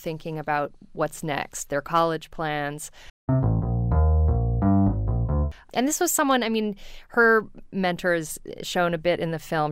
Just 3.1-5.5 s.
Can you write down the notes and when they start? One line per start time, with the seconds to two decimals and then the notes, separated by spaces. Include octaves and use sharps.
3.29 C3
3.43 A1
3.62 A#1
3.91 D#2
4.28 A#1
4.62 G2
4.86 G#1
5.08 A#1
5.29 D2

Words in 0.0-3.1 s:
thinking about what's next, their college plans.